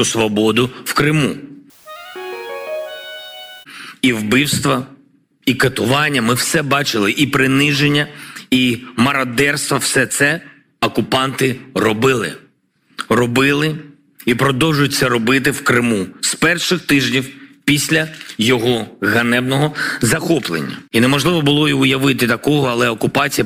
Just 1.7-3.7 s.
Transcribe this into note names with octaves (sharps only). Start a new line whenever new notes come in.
D#5
F5
F#5
F#4 G#5
A#4
C#5
D#5
F#5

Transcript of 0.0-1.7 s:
свободу в Криму